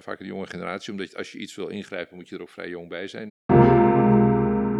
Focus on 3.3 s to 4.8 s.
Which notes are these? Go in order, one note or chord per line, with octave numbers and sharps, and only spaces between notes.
C#2 C3 F3 A#3 F4
G#3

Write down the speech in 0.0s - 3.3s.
vaak de jonge generatie. Omdat je- als je iets wil ingrijpen, moet je er ook vrij jong bij zijn.